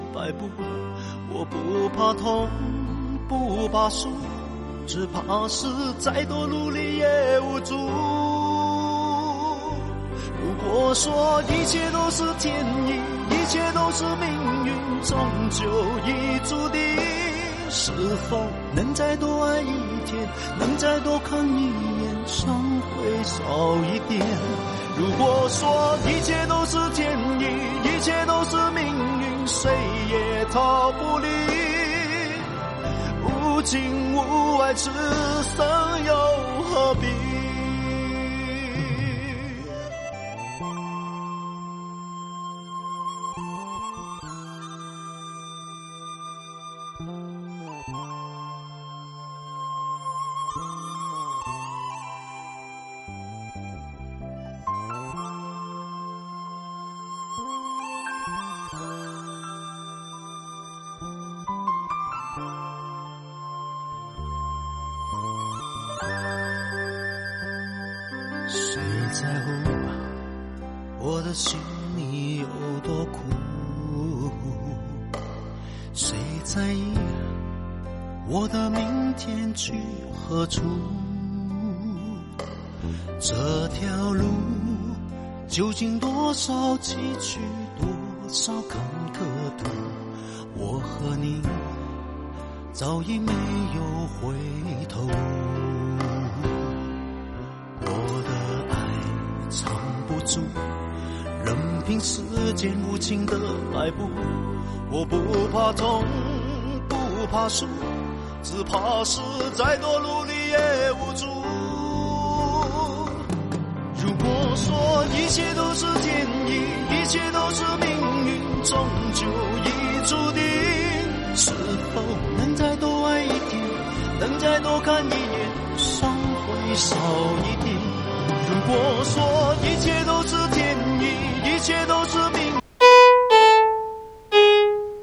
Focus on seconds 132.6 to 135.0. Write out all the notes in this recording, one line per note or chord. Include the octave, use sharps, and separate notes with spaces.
B4
A4
G#4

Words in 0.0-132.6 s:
摆布，我不怕痛，不怕输，只怕是再多努力也无助。如果说一切都是天意，一切都是命运，终究已注定。是否能再多爱一天，能再多看一眼，伤会少一点？如果说一切都是天意，一切都是命运，谁也逃不离。无情无爱，此生又何必？早已没有回头。我的爱藏不住，任凭时间无情的摆布。我不怕痛，不怕输，只怕是再多努力也无助。如果说一切都是天意，一切都是命运，终究已注定。是否能再多爱一点，能再多看一眼，伤会少一点？如果说一切都是天意，一切都是命